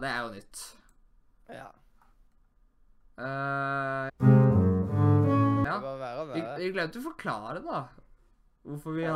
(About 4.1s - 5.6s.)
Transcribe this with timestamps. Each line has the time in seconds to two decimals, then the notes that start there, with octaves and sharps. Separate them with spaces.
4.21 C3 G#3
4.54 F#2
4.86 G#2 D3
5.27 A2 C#4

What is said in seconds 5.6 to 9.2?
ja. Vi, vi glemte å forklare, da. Hvorfor vi ja.